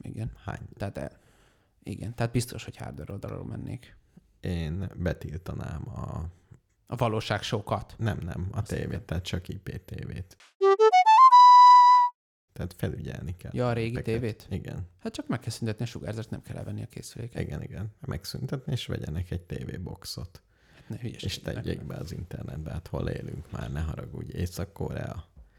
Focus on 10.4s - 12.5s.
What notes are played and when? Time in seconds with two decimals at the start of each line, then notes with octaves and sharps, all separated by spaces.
10.61 G4
10.79 A4
10.92 F#5
11.06 A5
11.18 C6
11.31 B5